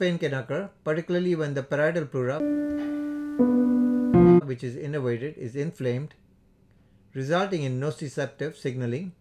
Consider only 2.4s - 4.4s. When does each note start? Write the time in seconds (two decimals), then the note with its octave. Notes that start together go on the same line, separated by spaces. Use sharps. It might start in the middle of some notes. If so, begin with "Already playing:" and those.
Already playing: D4
3.39 B3
4.14 F3